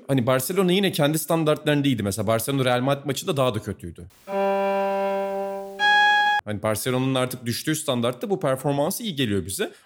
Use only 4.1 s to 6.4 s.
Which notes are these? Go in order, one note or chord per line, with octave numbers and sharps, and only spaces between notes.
G3
G#5